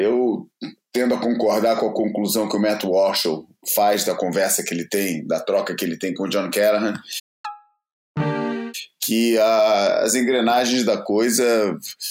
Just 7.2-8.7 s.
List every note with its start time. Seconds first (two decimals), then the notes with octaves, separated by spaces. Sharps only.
7.44 G#5 D#6 E6
8.17 D3 D#3 A#3 D4 G4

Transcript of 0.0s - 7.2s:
Eu tendo a concordar com a conclusão que o Matt Walsh faz da conversa que ele tem, da troca que ele tem com o John Callahan,